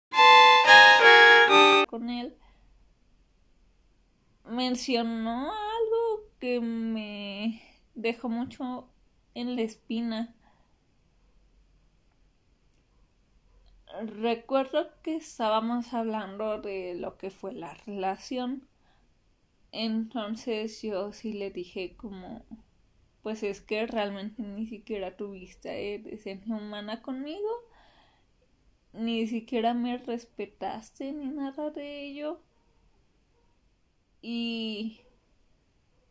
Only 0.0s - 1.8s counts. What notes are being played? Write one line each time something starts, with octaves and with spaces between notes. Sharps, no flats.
B4 A5 C6
C5 D#5 G#5 A#5
F#4 G#4 A#4 G#6
D4 G4 A4 D#6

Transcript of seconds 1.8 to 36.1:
con él, mencionó algo que me dejó mucho en la espina. Recuerdo que estábamos hablando de lo que fue la relación. Entonces yo sí le dije como pues es que realmente ni siquiera tuviste decencia humana conmigo, ni siquiera me respetaste ni nada de ello. Y,